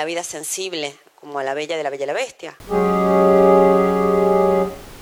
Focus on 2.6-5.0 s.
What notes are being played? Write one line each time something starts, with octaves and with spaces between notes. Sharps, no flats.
F#3 G#3 C#4 G4 G#4